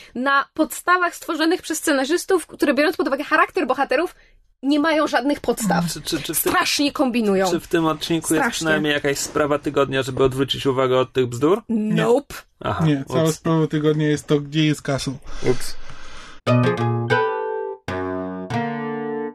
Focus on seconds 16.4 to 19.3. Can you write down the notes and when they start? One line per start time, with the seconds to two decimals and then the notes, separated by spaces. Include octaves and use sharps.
16.47 B2 D5 D#5
16.63 F3 G#4
16.77 A#2 G#4
17.10 G4 A4 B4
17.88 F#2
18.50 D3 A#3